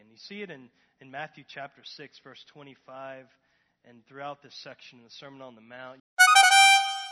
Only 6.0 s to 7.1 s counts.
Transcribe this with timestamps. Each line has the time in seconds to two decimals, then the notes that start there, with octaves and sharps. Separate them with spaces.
6.20 F#5
6.27 D#6
6.35 G5
6.43 F#5
6.51 G5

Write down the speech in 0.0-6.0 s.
And you see it in, in Matthew chapter 6, verse 25, and throughout this section in the Sermon on the Mount.